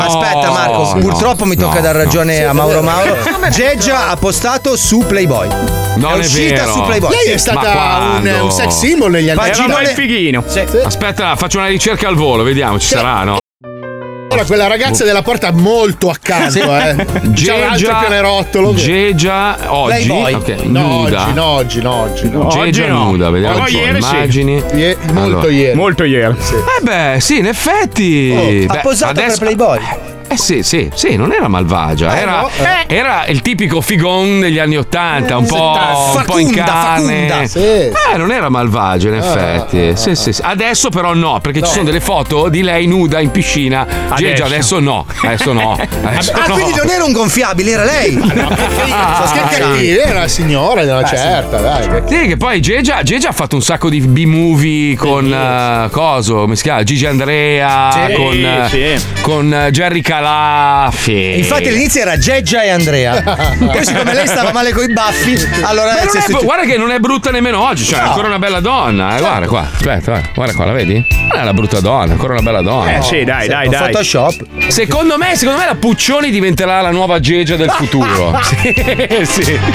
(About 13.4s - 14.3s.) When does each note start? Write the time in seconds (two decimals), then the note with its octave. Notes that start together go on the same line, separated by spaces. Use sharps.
13.63 B2 D5
13.83 C5
14.01 B4